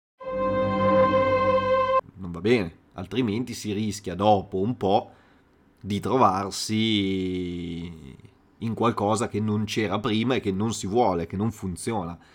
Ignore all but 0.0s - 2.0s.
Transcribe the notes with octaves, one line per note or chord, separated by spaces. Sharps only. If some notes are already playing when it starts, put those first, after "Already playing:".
G#1 G2 D#3 C5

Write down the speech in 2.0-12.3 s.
non va bene, altrimenti si rischia dopo un po' di trovarsi in qualcosa che non c'era prima e che non si vuole, che non funziona